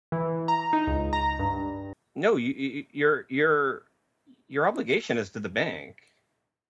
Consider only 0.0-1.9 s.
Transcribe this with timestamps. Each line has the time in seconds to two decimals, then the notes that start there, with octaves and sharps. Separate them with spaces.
0.12 E3
0.48 A#5
0.73 D#4
0.87 C#2
1.13 A#5
1.39 G2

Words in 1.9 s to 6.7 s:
no, you, you your, your, your obligation is to the bank,